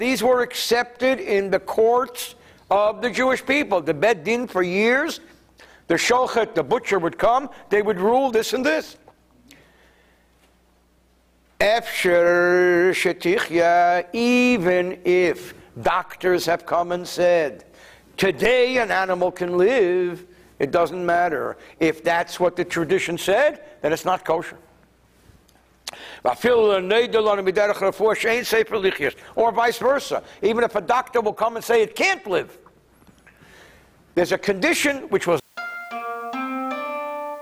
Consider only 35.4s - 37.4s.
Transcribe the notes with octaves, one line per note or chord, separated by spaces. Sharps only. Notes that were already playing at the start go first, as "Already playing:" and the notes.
F5
A#3
C4
D4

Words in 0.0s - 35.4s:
these were accepted in the courts of the Jewish people. The Bed Din for years, the Shochet, the butcher would come, they would rule this and this. Even if doctors have come and said, today an animal can live, it doesn't matter. If that's what the tradition said, then it's not kosher. Or vice versa. Even if a doctor will come and say it can't live. There's a condition which was